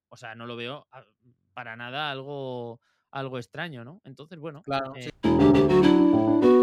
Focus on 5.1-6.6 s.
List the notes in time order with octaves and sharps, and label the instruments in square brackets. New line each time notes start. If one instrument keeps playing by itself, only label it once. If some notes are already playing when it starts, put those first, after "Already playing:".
[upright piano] E1 [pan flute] E4
[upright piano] D2 [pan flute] G4
[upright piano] D2 [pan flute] G4
[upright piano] F#3 [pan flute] F#4
[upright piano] D4 [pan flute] E4
[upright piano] D4
A2
D4
[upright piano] B3 [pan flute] F#4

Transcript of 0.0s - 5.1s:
O sea, no lo veo ah, para nada algo, algo extraño, ¿no? Entonces, bueno. Claro, sí.